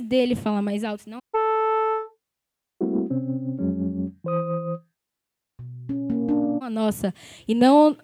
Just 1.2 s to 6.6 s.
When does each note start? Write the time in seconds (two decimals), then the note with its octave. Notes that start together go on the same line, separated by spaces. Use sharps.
1.34 A4
2.81 G3 A3 A#3 C4 E4 F#4
3.10 C3 C4 C#4
3.59 F2 F#3 G#3 C#4
4.24 E3 C5 D#6
5.59 B2
5.89 C#4
6.10 A#3
6.29 D4